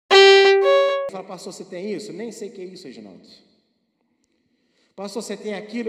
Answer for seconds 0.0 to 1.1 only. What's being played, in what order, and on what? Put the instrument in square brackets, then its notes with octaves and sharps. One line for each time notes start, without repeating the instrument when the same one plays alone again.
[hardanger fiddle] G4
C#5